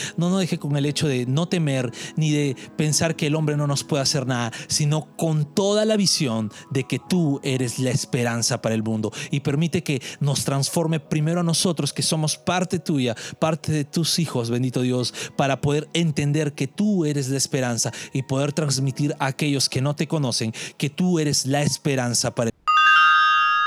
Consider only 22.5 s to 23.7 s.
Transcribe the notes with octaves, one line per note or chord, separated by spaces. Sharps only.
D#6
G6
G#6
F6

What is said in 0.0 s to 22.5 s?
no nos deje con el hecho de no temer ni de pensar que el hombre no nos puede hacer nada, sino con toda la visión de que tú eres la esperanza para el mundo y permite que nos transforme primero a nosotros que somos parte tuya, parte de tus hijos, bendito Dios, para poder entender que tú eres la esperanza y poder transmitir a aquellos que no te conocen que tú eres la esperanza para